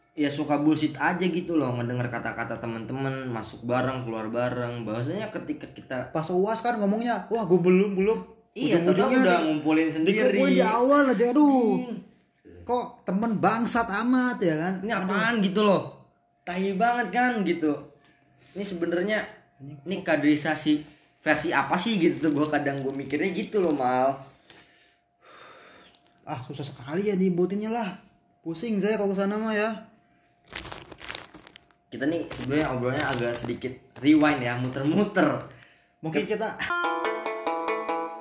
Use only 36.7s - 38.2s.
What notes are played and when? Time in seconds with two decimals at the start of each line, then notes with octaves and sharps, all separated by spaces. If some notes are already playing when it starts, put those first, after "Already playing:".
Already playing: F4
36.84 E3
37.05 A3
37.26 A3
37.47 E3
37.68 A3
37.89 E3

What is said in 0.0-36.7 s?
ya suka bullshit aja gitu loh ngedenger kata-kata teman-teman masuk bareng keluar bareng. Bahwasanya ketika kita pas uas kan ngomongnya wah gue belum belum. Iya Ujung-ujungnya udah di- ngumpulin sendiri. dikumpulin di awal aja aduh. Kok temen bangsat amat ya kan? Ini apaan gitu loh? Tai banget kan gitu. Ini sebenarnya ini kaderisasi versi apa sih gitu tuh? Gue kadang gue mikirnya gitu loh mal. Ah susah sekali ya dibutinnya lah. Pusing saya kalau ke sana mah ya kita nih sebenarnya obrolnya agak sedikit rewind ya muter-muter. Mungkin kita